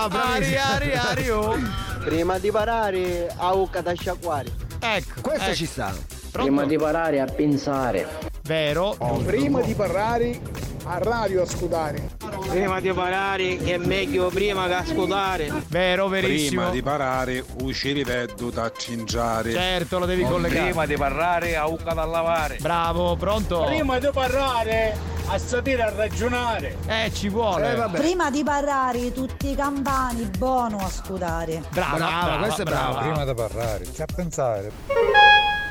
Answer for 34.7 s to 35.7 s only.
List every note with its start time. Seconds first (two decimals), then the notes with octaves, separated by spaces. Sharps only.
34.90 C#5
34.96 A#4
35.02 G#4
35.08 C5
35.14 G#5